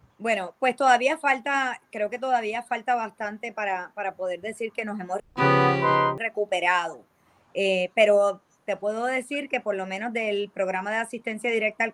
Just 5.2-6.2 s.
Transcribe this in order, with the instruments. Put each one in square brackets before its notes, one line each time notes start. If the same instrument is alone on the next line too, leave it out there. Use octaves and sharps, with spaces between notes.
[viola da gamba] C#3 F3 G4 [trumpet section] B3
[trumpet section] D#4 B4 C6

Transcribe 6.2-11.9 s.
recuperado, eh, pero te puedo decir que por lo menos del programa de asistencia directa al